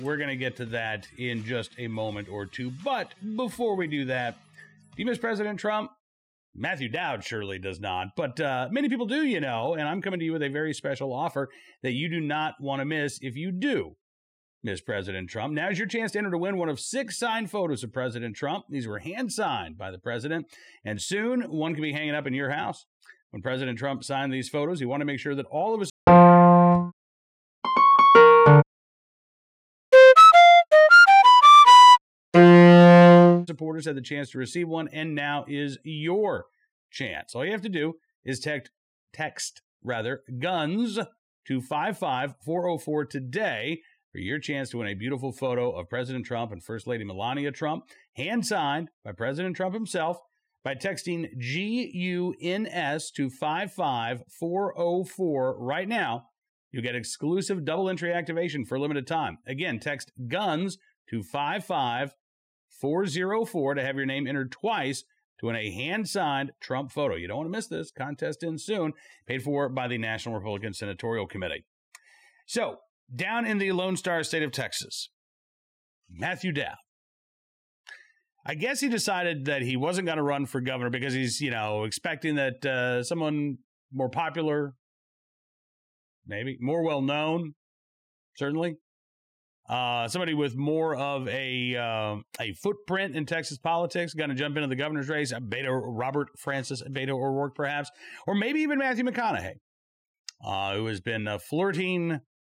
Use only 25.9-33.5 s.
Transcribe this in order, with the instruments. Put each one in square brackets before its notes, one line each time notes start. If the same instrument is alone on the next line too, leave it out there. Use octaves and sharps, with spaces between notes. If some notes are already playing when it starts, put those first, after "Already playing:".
[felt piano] F3
[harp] C6
C#6
C#6
A#4
D3
[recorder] C5
E6
F5
D#5
F6
G5
B5
D6
B5
[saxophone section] F3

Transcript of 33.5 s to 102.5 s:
supporters had the chance to receive one, and now is your chance. All you have to do is text, text rather, guns to 55404 today for your chance to win a beautiful photo of President Trump and First Lady Melania Trump, hand signed by President Trump himself, by texting GUNS to 55404 right now. You'll get exclusive double entry activation for a limited time. Again, text GUNS to 55404 to have your name entered twice to win a hand signed Trump photo. You don't want to miss this. Contest in soon, paid for by the National Republican Senatorial Committee. So, down in the Lone Star state of Texas, Matthew Dowd. I guess he decided that he wasn't going to run for governor because he's, you know, expecting that uh, someone more popular, maybe more well known, certainly, uh, somebody with more of a uh, a footprint in Texas politics going to jump into the governor's race. Beto Robert Francis Beto O'Rourke, perhaps, or maybe even Matthew McConaughey, uh, who has been uh, flirting